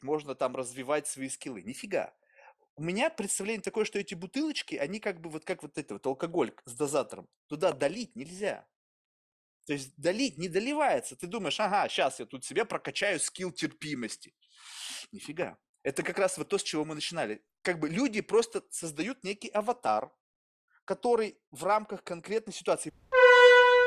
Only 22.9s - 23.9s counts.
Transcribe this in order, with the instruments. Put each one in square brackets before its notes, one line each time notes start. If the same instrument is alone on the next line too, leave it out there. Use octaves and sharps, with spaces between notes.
[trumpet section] B4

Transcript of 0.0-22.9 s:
можно там развивать свои скиллы. Нифига. У меня представление такое, что эти бутылочки, они как бы вот как вот это вот алкоголь с дозатором. Туда долить нельзя. То есть долить не доливается. Ты думаешь, ага, сейчас я тут себе прокачаю скилл терпимости. Нифига. Это как раз вот то, с чего мы начинали. Как бы люди просто создают некий аватар, который в рамках конкретной ситуации,